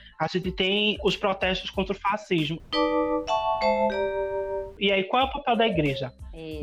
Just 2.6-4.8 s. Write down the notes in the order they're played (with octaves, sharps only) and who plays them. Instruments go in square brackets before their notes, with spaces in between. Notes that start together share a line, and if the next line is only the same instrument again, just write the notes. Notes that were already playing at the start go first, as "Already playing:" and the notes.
[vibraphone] D#4 B4 D5 A5 D6
E5 F#5 A5 C#6
G#3 C5 E5 A5
G4 D5 A#5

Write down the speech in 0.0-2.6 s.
A gente tem os protestos contra o fascismo.